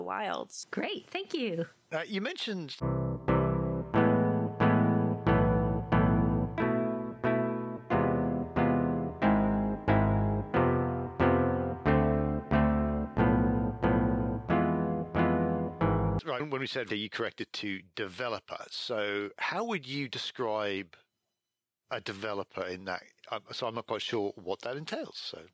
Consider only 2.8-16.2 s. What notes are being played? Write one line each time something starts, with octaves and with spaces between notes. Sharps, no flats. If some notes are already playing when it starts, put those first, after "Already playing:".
Already playing: C2 C3 E3
C2 C3 E3
A2 E3 G#3 B3
A2 E3 G#3 B3
B1 A2 E3 B3
B1 A2 E3 B3
B2 A3 E4
B2 A3 E4
E2 C3 G#3 B3 F4
E2 C3 G#3 B3 F4
G#1 G#2 G#3 C4 E4
G#1 G#2 G#3 C4 E4
F2 C3 F3 B3
F2 C3 F3 B3
D2 D3 A3 C4
D2 D3 A3 C4
B1 A2 F3 B3
B1 A2 F3 B3
F2 E3 G#3 B3 F4
F2 E3 G#3 B3 F4
G#1 G#2 E3